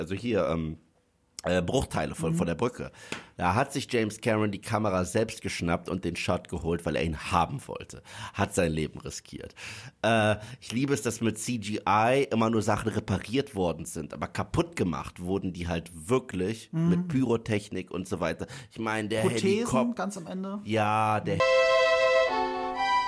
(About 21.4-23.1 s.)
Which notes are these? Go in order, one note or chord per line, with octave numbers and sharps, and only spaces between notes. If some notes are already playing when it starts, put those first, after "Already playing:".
Already playing: C5 E5
C4 F#4 A4
G5 B5